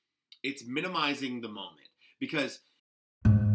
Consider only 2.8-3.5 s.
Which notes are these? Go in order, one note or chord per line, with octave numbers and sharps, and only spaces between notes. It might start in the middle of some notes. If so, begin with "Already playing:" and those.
G#2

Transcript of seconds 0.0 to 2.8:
it's minimizing the moment because